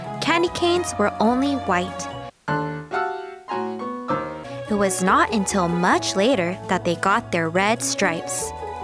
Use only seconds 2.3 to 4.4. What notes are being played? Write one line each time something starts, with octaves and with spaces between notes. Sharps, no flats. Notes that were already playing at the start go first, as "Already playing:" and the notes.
D#2 D4 A4 A5 C6 F#6
F#4 G4 F5 F#5 A5 E6
A2 F#4 G#5 A#5 C6
B3 C#6
D#2 D#3 C5 D6 E6